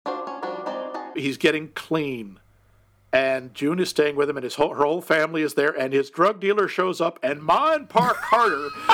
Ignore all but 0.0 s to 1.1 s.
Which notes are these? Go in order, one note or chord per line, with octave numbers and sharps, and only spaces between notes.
D4 F4 F#4 C5
C#4
F3 G3 D4 F#4
G#3 C4 D#4 C5 D5
F#4 G#4 A5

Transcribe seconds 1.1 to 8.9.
He's getting clean. And June is staying with him, and his whole, her whole family is there. And his drug dealer shows up, and Ma and Pa Carter